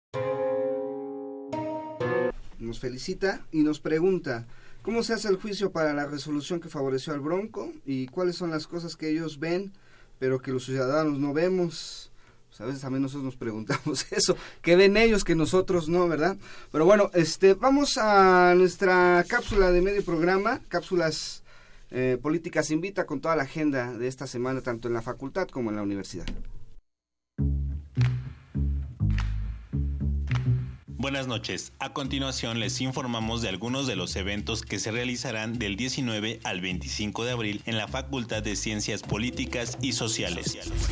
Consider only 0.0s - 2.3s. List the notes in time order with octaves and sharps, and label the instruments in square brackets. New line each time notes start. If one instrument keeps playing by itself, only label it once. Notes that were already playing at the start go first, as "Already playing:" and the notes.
[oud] C#3 C4
D#4
F3 F#3 B3